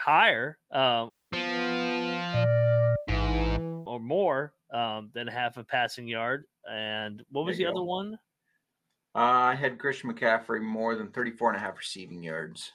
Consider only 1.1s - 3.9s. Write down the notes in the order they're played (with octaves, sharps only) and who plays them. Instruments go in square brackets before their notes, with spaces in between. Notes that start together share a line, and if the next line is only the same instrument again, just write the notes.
[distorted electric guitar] F3 [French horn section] B3
[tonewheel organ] A#2 [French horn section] D5
[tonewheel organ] A1 [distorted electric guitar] G#2 [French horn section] E3